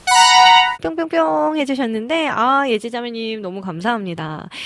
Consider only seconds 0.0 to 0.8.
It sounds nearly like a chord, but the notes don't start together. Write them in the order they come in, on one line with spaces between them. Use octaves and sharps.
F#5 B5 A#5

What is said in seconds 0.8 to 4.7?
뿅뿅뿅 해주셨는데 아, 예지 자매님 너무 감사합니다.